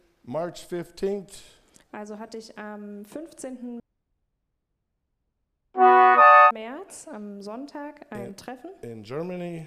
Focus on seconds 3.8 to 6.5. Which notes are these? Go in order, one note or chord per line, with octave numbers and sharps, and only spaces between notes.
B3 F#4
D5 F#5 G#5 A5 C#6 D#6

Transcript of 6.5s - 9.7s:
März, am Sonntag, ein Ja. Treffen in Germany.